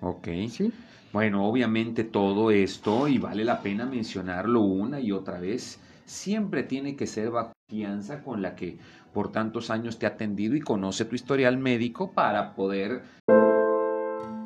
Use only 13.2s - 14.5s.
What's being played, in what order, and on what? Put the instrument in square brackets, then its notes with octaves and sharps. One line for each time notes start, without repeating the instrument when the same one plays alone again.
[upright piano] A3 E4 C5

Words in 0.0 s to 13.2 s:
Ok. ¿Sí? Bueno, obviamente todo esto, y vale la pena mencionarlo una y otra vez, siempre tiene que ser bajo confianza con la que por tantos años te ha atendido y conoce tu historial médico para poder